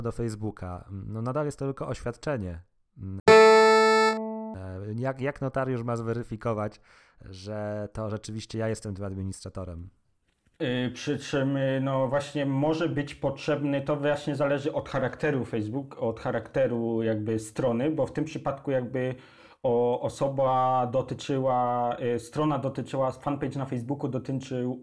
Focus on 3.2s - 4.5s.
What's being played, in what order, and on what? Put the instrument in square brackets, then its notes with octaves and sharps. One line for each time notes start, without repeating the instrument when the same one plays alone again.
[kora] A3 [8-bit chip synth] A4